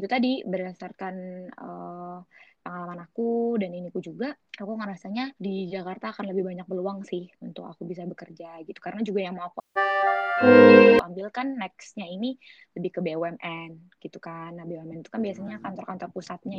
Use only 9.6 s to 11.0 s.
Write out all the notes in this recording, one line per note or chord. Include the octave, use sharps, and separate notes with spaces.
G4 D5
F5
G#2 B3 A#4 C5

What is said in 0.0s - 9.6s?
itu tadi berdasarkan uh, pengalaman aku dan iniku juga, aku ngerasanya di Jakarta akan lebih banyak peluang sih untuk aku bisa bekerja gitu. Karena juga yang mau aku